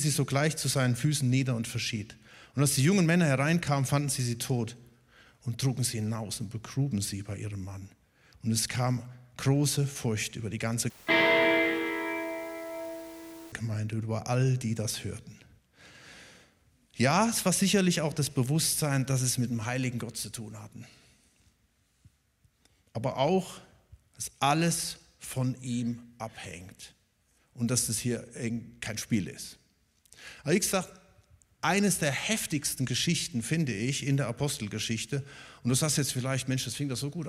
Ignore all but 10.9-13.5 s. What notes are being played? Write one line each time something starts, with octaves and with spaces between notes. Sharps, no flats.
E4 G#4 A#4